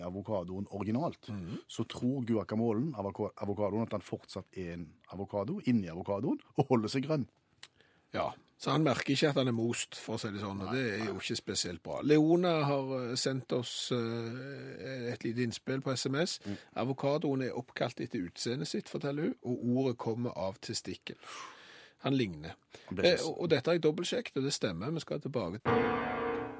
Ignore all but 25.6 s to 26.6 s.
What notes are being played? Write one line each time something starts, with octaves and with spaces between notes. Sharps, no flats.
G#1 D2 A#2 A#3 B3